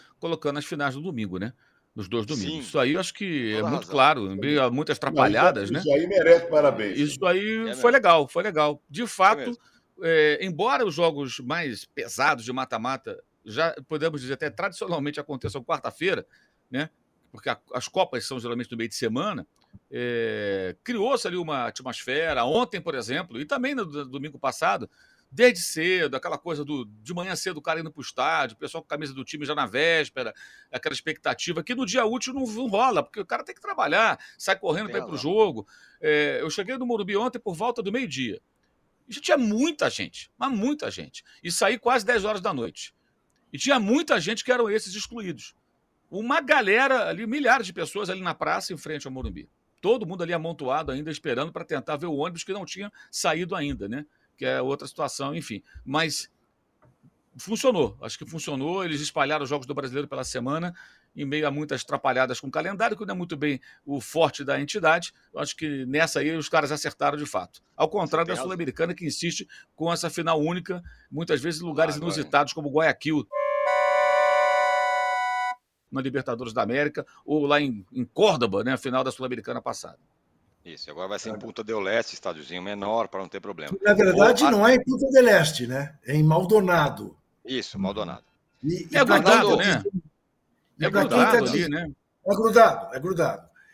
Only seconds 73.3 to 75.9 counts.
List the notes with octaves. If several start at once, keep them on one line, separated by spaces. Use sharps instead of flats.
C#5 D5 C6
F#5 B5